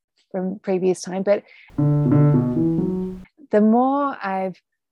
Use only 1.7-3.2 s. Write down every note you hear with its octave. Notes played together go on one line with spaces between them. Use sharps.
D3
B2
D3
B2
E3
F#3